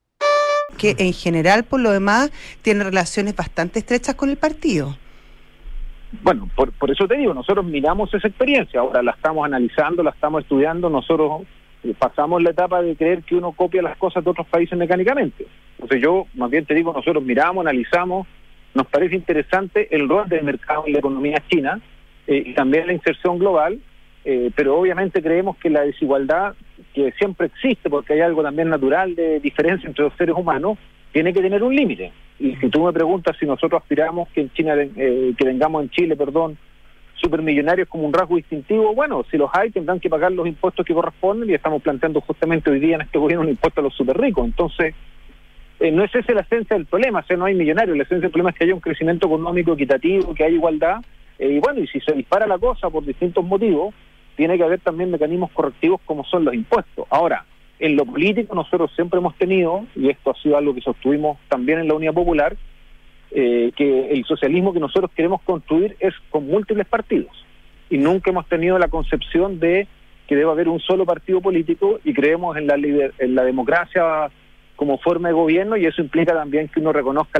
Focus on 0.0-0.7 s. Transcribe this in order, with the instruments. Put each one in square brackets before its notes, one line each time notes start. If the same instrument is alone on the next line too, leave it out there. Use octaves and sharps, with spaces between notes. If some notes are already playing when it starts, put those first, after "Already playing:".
[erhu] D5